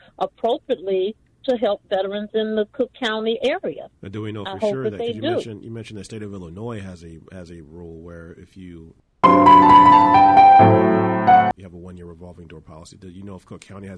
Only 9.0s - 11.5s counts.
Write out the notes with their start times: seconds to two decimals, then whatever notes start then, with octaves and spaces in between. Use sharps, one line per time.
9.23 G2 F#3 C4 C6
9.46 B5
9.62 A5
9.69 B5
9.86 B5
9.92 A5
10.14 G5
10.37 G5
10.59 A2 F#3 A3 C4
11.27 F#5